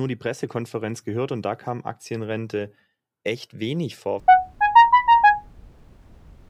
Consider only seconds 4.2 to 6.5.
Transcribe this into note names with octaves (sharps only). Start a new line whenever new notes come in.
F#5
G#5
A#5
B5
A#5
G#5